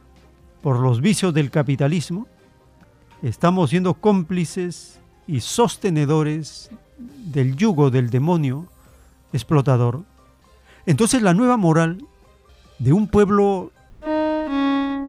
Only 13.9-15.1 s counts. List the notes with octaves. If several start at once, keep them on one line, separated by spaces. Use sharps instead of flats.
D#4
C#4